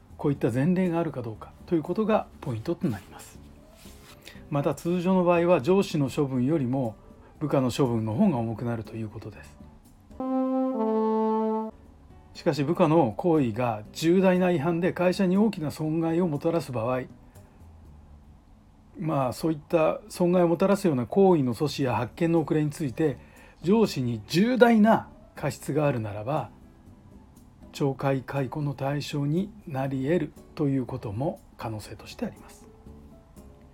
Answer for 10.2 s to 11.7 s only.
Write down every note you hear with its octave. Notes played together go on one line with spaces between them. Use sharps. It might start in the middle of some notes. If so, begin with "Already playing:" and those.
Already playing: C4
A3